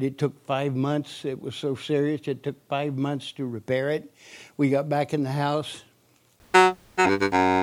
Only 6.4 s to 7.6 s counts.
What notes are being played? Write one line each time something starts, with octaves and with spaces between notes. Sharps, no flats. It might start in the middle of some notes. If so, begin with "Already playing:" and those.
F#3
F#3
F#2
G2
G2
F#2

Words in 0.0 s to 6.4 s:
It took five months. It was so serious, it took five months to repair it. We got back in the house.